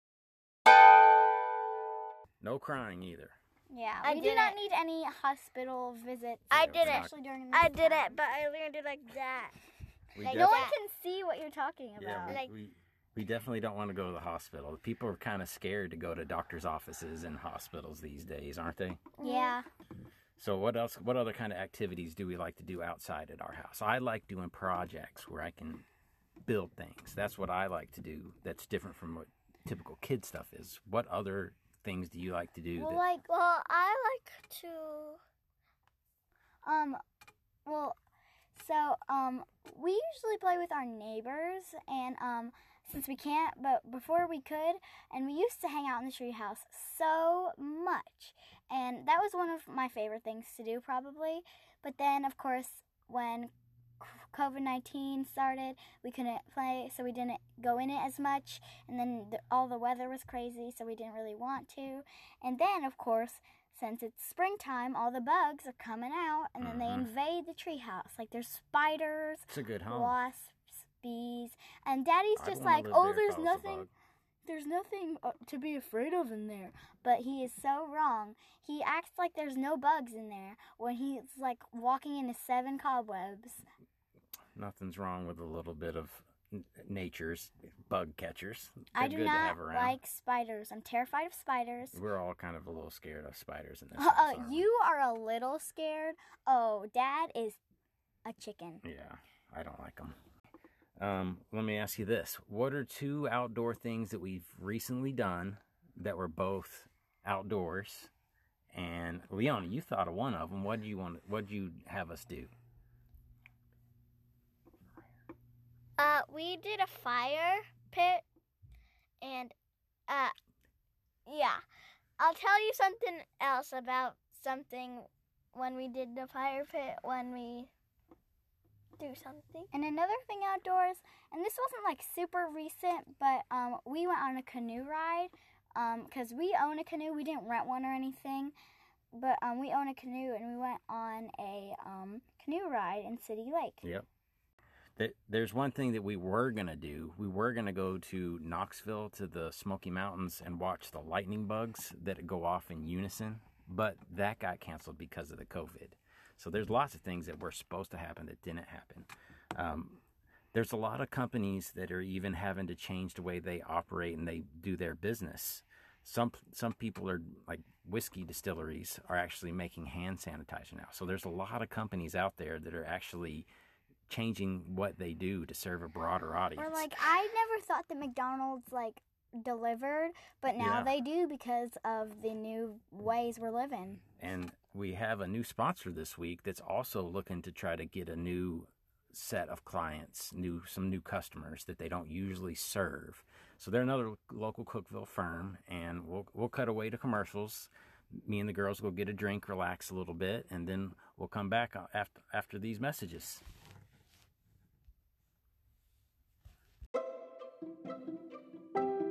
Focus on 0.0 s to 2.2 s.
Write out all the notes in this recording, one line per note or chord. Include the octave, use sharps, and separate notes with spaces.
A4 B4 D#5 G5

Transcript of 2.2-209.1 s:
No crying either. Yeah, I did do not need any hospital visits. I did we're it. not- Especially during I this did time. it, but I landed like that. We Like, No one can see what you're talking about. yeah, we, Like- we we definitely don't want to go to the hospital. People are kind of scared to go to doctors' offices and hospitals these days, aren't they? Yeah. So what else? What other kind of activities do we like to do outside at our house? I like doing projects where I can build things. That's what I like to do. That's different from what typical kid stuff is. What other things do you like to do? Well, that, like, Well, I like to. um, well, so um, we usually play with our neighbors, and um, since we can't, but before we could, and we used to hang out in the treehouse so much, and that was one of my favorite things to do, probably. But then, of course, when COVID 19 started, we couldn't play, so we didn't go in it as much. And then the, all the weather was crazy, so we didn't really want to. And then, of course, since it's springtime, all the bugs are coming out, and then they Mhm. invade the treehouse. Like there's spiders, it's a good home. wasps, bees, and Daddy's just like, "Oh, there's I was a nothing." There's nothing uh, to be afraid of in there. But he is so wrong. He acts like there's no bugs in there when he's like walking into seven cobwebs. Nothing's wrong with a little bit of nature's bug catchers. They're I do not like spiders. I'm terrified of spiders. We're all kind of a little scared of spiders in this Uh, house. we? you are a little scared. Oh, Dad is a chicken. Yeah, I don't like them. Um, let me ask you this: What are two outdoor things that we've recently done that were both outdoors? And Leona, you thought of one of them. What do you want? What do you have us do? Uh, we did a fire pit, and uh, yeah, I'll tell you something else about something when we did the fire pit when we do something. And another thing outdoors, and this wasn't like super recent, but um, we went on a canoe ride because we own a canoe. We didn't rent one or anything, but um, we own a canoe, and we went on a um, canoe ride in City Lake. Yep. There's one thing that we were gonna do. We were gonna go to Knoxville to the Smoky Mountains and watch the lightning bugs that go off in unison, but that got canceled because of the COVID. So there's lots of things that were supposed to happen that didn't happen. Um, there's a lot of companies that are even having to change the way they operate and they do their business. Some some people are like whiskey distilleries are actually making hand sanitizer now. So there's a lot of companies out there that are actually changing what they do to serve a broader audience. Or like I never thought that McDonald's like delivered, but now Yeah. they do because of the new ways we're living. and we have a new sponsor this week that's also looking to try to get a new set of clients, new some new customers that they don't usually serve. So they're another local Cookeville firm, and we'll we'll cut away to commercials. Me and the girls will get a drink, relax a little bit, and then we'll come back after after these messages.